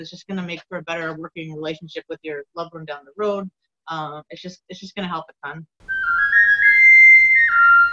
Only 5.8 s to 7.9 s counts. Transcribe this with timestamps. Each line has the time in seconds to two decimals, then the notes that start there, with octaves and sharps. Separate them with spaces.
5.89 G6
6.03 F6
6.18 G#6
6.32 A#6
6.47 G#6
6.62 C7
7.35 A#6
7.48 F6